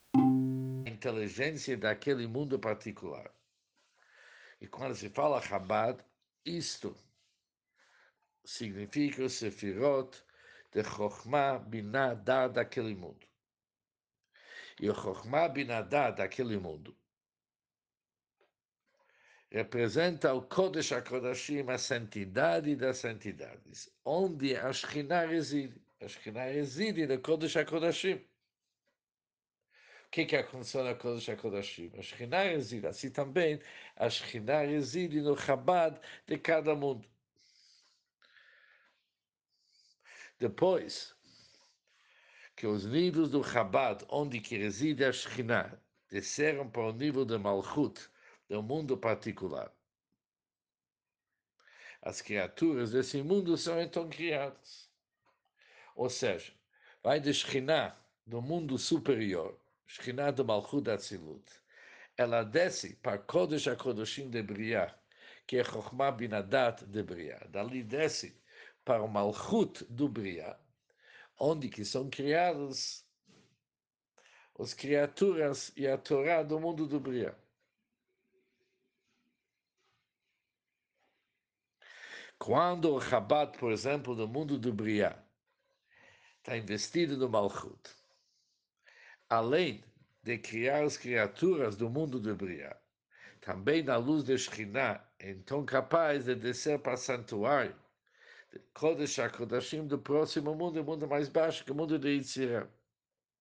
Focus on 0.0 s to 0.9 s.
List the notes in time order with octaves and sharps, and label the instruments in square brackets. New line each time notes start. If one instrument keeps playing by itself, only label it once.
[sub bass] C3 [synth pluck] C4